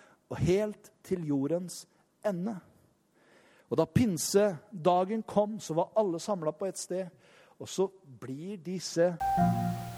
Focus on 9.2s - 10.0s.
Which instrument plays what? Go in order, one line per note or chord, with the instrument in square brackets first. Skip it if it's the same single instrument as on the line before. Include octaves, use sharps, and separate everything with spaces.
[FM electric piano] A#1 G5
A#2 F3 F5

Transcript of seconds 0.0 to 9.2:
og helt til jordens ende. Og Da pinsedagen kom, så var alle samla på et sted. Og så blir disse